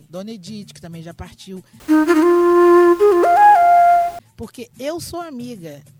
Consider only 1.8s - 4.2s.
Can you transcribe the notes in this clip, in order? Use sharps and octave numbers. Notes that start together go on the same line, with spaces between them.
D#4
F4
D#4
F4
G#4
F4
F5
G#5
F5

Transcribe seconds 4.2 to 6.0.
Porque eu sou amiga